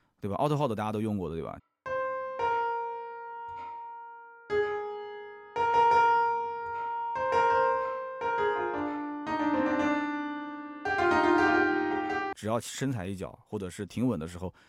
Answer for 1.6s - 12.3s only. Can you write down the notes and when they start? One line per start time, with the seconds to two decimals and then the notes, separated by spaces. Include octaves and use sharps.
1.86 C5
2.39 A#4
4.50 G#4
5.56 A#4
5.74 A#4
5.91 A#4
7.15 C5
7.32 A#4
7.50 C5
8.21 A#4
8.38 G#4
8.56 F4
8.74 D4
9.27 D#4
9.39 D4
9.54 C4
9.66 D4
9.79 D4
10.85 G4
10.98 F4
11.11 D#4
11.24 F4
11.38 G4
11.46 F4
11.54 G4
11.91 G4
12.10 G4